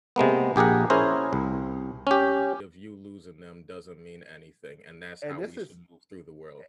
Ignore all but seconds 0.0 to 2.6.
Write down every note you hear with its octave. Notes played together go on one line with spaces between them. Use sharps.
C3 G#3 A#3 B3
A#1 G4 G#4 A#4 F#5
C#4 E4 G#4 A#4 C5
C2
C#4 G4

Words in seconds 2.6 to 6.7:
of you losing them doesn't mean anything. And that's And how we is- should move through the world.